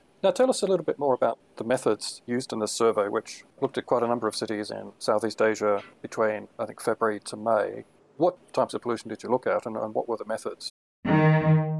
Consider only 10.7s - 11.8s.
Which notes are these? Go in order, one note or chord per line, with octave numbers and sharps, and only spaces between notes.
D#3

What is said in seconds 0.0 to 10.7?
Now tell us a little bit more about the methods used in this survey, which looked at quite a number of cities in Southeast Asia between, I think, February to May. What types of pollution did you look at and, and what were the methods?